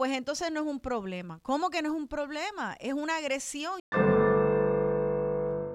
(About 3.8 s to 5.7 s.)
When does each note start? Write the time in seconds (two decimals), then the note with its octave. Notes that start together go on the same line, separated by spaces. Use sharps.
3.92 G1 A3 C5 D6 A6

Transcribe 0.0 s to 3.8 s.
pues entonces no es un problema. ¿Cómo que no es un problema? Es una agresión